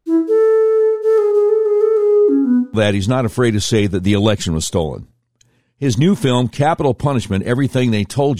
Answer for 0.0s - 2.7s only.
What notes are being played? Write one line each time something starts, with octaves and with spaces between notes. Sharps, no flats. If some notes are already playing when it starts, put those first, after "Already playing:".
E4
A4
A4
G#4
G#4
A4
G#4
A4
G#4
C#4
B3